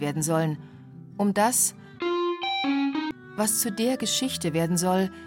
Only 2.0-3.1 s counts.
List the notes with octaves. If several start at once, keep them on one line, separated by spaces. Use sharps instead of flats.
F4
G5
C#4
D#4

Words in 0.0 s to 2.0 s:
werden sollen, um das,